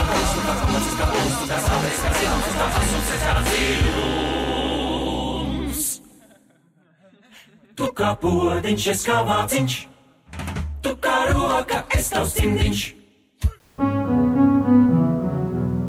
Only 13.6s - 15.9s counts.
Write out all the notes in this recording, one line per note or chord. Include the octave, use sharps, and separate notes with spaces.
G#2 C#4
E2 C#3 B3
G#2 C#4
G#2 B3
E2 C#3 E3
E2 C#3 F#3
E2 B2